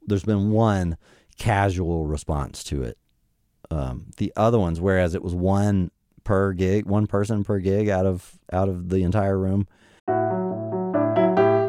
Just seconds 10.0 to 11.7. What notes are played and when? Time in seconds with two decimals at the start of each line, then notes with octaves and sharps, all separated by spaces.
10.08 A2 F#4
10.30 F#3
10.50 A2
10.72 F#3
10.94 A2 D4
11.16 F#3 E4
11.37 A2 G4